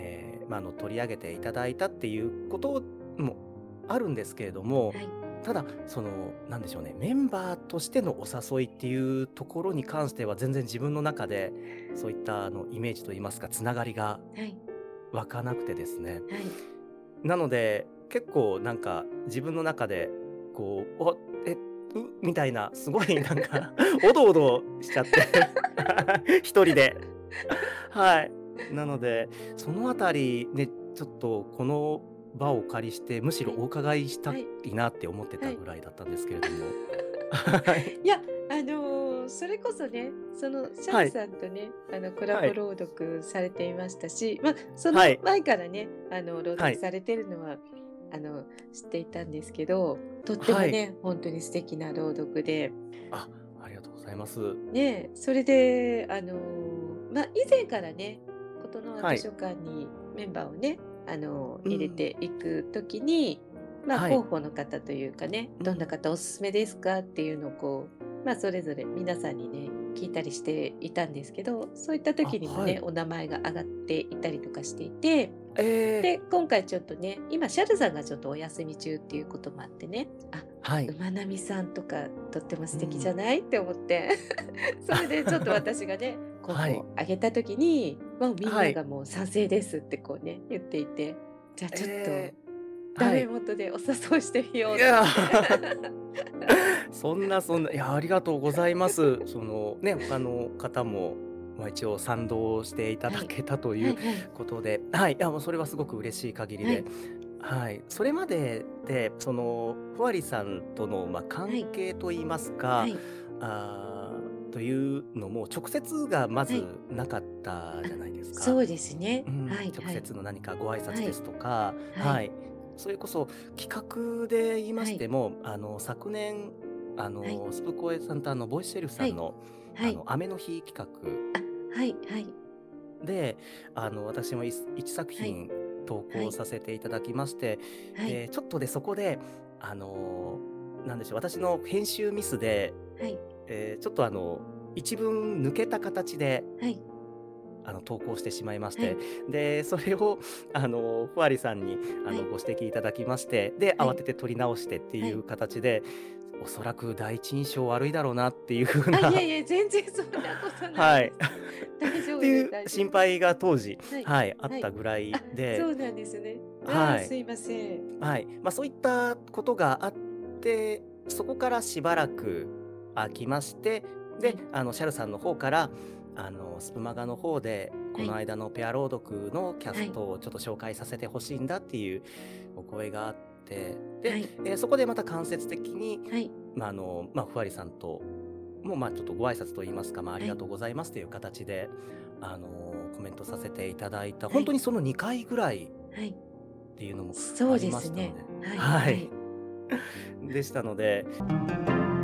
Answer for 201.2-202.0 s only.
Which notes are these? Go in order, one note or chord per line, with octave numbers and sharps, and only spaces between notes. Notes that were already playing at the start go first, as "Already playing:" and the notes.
Already playing: B1 B2 G3
D#3
F3
F2 C3 F3 G3 C4 F4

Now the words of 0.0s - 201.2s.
えーまあ、あの、取り上げていただいたっていうこともあるんですけれども、はい。ただ、その、なんでしょうね、メンバーとしてのお誘いっていうところに関しては、全然自分の中で、そういったあのイメージといいますか、つながりがはい。湧かなくてですね。はい。なので、結構なんか、自分の中で、こう、お、え、う、みたいな、すごいなんか、おどおどしちゃって、一人で。はい。なので、そのあたり、ね、ちょっと、この場をお借りして、むしろお伺いしたいなって思ってたぐらいだったんですけれども。はい。い。や、あのーそれこそね、そのシャンさんとね、あのコラボ朗読されていましたし、まあそのはい。前からね、あの朗はい。読されてるのは、あの知っていたんですけど、とってもね、本当に素敵な朗読で、ありがとうございます。ね、それであのーまあ以前からね、琴の葉図書館にメンバーをね、あのーうん。入れていくときに、まあはい。候補の方というかね、どんな方おすすめですかっていうのをこう、まあそれぞれ皆さんにね、聞いたりしていたんですけど、そういった時にもね、あはい。お名前が上がっていたりとかしていて、ええで、今回ちょっとね、今シャルさんがちょっとお休み中っていうこともあってね、あ、はい。馬並さんとかとっても素敵じゃない、って思って、それでちょっと私がね、候補はい。をあげた時に、もうみんはない。がもう賛成ですってこうね、言っていて、じゃあちょっと、えーダメはい。元でお誘いしてみよういやそんなそんな、いや、ありがとうございます。そのね、他の方も、まあ一応賛同していただけたとはいいうはいことで、はい、いや、もうそれはすごく嬉しい限りで、はい、それまでで、その、ふわりさんとの、まあ、関係といいますか、はい。あーというのも、直接がまずはいなかったじゃないですか。そうですね。うんはい。直接の何かご挨拶ですとか、ははいい、それこそ企画で言いましても、あの昨年あの、はいスプコエさんとあのボイスシェルフさんの,、はい。あの雨の日企画はい。はい。であの私も一一作品投稿させていただきまして、はい。でちょっとでそこであのなんでしょう私の編集ミスで、はい。えーちょっとあの一文抜けた形ではい。あの投稿してしまいまして、はでそれをあのふわりさんにあの、はいご指摘いただきましてではい慌てて撮り直してっていう形で、おそらく第一印象悪いだろうなっていうふうなあ、いやいや、全然そんなことなはい。大丈夫って。いう心配が当時、はいはいあったぐらいで、そうなんですね。はいすいません。はいまあ、そういったことがあってそこからしばらく空きましてで、はいあのシャルさんの方からあのスプマガの方でこの間のペア朗読のキャストをちょっと紹介させてほしいんだっていうお声があってで、はいえーそこでまた間接的に、はい。まああのまあ、ふわりさんともまあちょっとご挨拶といいますか、まあ、ありがとうございますという形で、あのコメントさせていただいた、はい本当にその2回ぐらいはい。っていうのもそうでありますしたねので。。はい。はいでしたので、